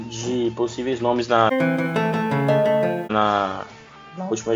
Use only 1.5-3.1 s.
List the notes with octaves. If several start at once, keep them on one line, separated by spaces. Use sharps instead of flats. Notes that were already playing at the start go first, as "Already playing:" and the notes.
Already playing: C4
E3
E3
A3
A3
C#3
A3 D#5
A3
F3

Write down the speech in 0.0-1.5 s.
de possíveis nomes na,